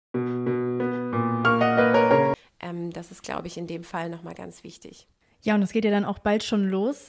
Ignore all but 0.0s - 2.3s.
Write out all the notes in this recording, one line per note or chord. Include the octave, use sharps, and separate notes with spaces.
B2
B2
B3
A#2
A#3 C#6 F6
D#5 F#5
A#3 B4 D#5
A#4 C#5
C#3 A#4 C#5